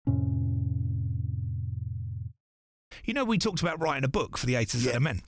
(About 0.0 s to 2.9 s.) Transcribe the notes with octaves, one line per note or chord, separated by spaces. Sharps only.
F2 A2 C3 C#4